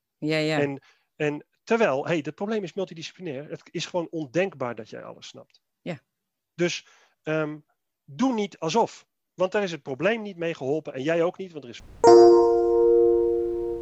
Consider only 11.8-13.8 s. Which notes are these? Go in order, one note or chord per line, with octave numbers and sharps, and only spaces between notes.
F4 A#4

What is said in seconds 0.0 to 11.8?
Ja, ja. En, en terwijl, hey, het probleem is multidisciplinair. Het is gewoon ondenkbaar dat jij alles snapt. Ja. Dus ehm, doe niet alsof. Want daar is het probleem niet mee geholpen en jij ook niet, want er is